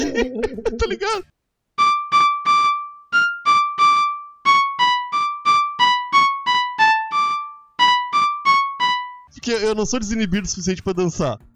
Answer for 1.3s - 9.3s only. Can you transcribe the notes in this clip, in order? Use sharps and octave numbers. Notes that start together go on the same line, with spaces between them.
D6
D6
D6
F6
D6
D6
C#6
B5
D6
D6
B5
C#6
B5
A5
D6
B5
D6
C#6
B5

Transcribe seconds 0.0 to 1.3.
tá ligado?